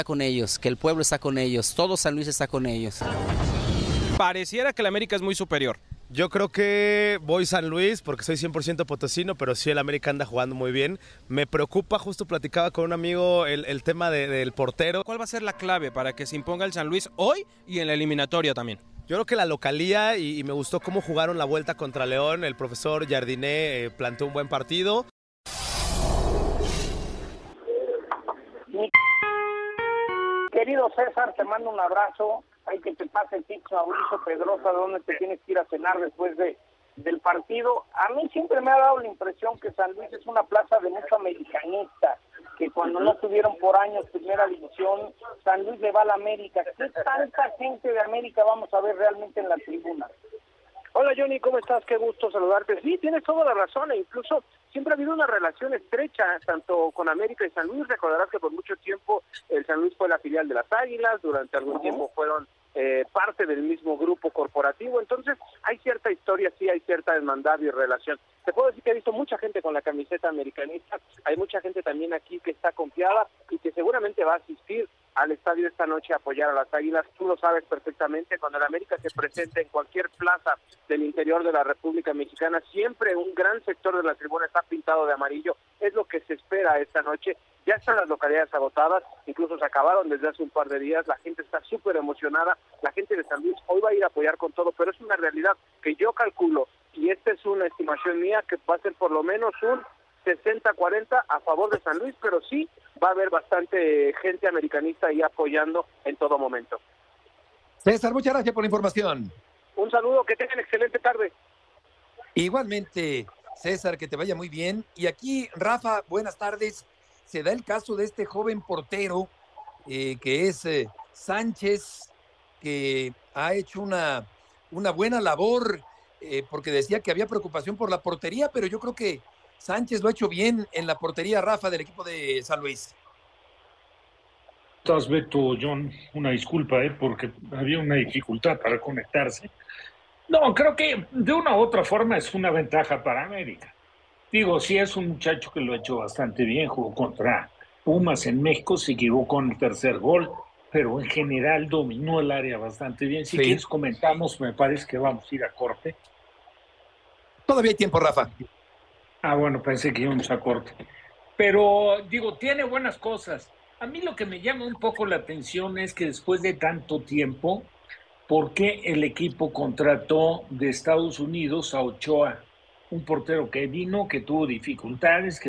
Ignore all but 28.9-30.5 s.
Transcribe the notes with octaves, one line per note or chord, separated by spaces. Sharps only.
C6
G#4
A#4
F#4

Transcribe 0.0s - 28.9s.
con ellos, que el pueblo está con ellos, todo San Luis está con ellos. Pareciera que el América es muy superior. Yo creo que voy San Luis porque soy 100% potosino, pero sí el América anda jugando muy bien. Me preocupa, justo platicaba con un amigo el, tema del portero. ¿Cuál va a ser la clave para que se imponga el San Luis hoy y en la eliminatoria también? Yo creo que la localía y, me gustó cómo jugaron la vuelta contra León. El profesor Jardiné eh, planteó un buen partido. Mi